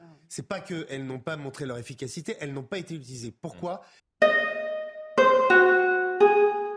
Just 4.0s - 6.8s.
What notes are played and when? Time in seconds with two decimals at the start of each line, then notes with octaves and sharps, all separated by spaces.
4.22 D#5
5.18 C5
5.50 F#4
6.20 G#4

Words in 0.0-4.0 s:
Mm. C'est pas qu'elles n'ont pas montré leur efficacité, elles n'ont pas été utilisées. Pourquoi